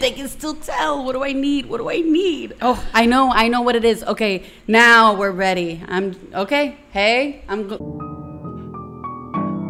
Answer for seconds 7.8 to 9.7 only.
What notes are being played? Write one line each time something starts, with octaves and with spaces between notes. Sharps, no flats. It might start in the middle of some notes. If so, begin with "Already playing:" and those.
Already playing: F1 D#2 D3
D#6
E2 B2 G#3 D#6
D6
C#6
G1 G2 E3 C#6